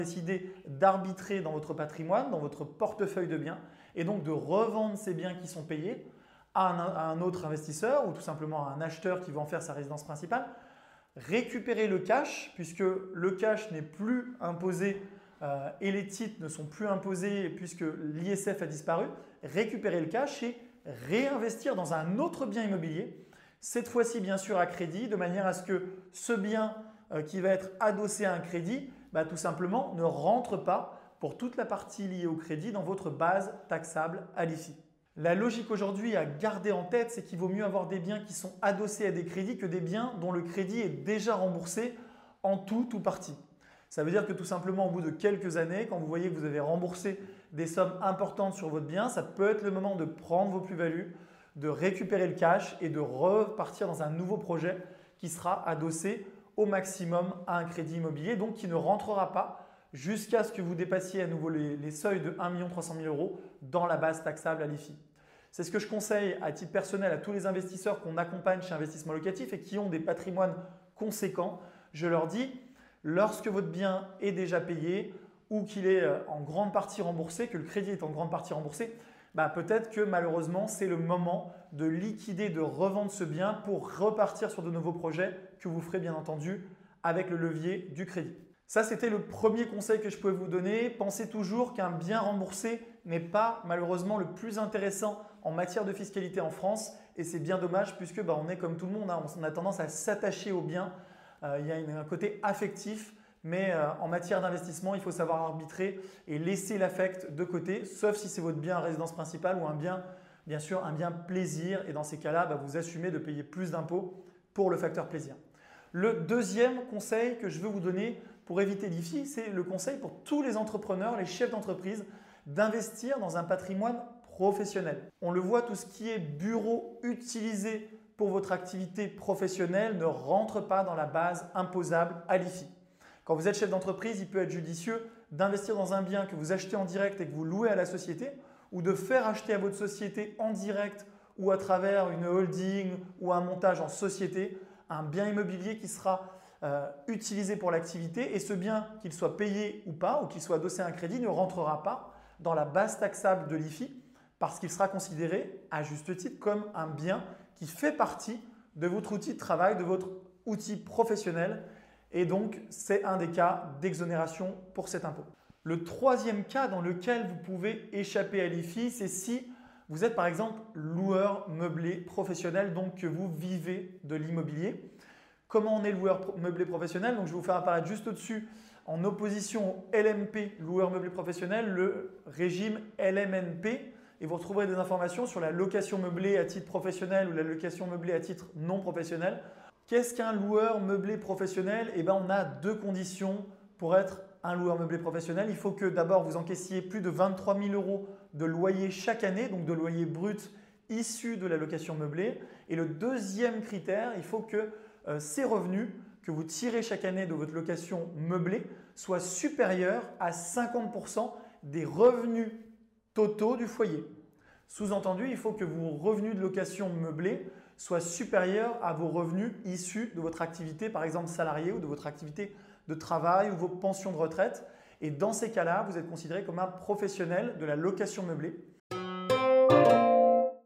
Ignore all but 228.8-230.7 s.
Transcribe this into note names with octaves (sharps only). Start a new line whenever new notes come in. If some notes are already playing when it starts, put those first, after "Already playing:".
F#3
C4
C#3 D4 F4
A#3 C4